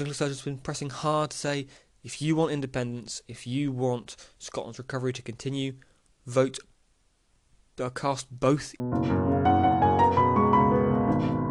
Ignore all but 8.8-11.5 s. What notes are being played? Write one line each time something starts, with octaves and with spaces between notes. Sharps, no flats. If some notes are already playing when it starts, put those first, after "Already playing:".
Already playing: B2
F#1
F#2
C#3
F#1 F#5
F#1 F#5
F#2 G#5
B3 A#5
B2 B5
G#3 C#6
C#2 B5
B3
B2
G#1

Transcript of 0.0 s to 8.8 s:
Douglas Sturgeon's been pressing hard to say, if you want independence, if you want Scotland's recovery to continue, vote, uh, cast both